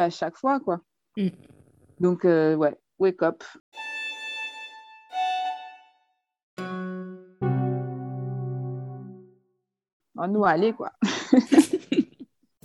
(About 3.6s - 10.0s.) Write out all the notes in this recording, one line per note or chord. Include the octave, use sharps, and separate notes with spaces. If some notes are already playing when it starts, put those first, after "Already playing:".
A5
F#5 A5
F#3
C3 G3 F#4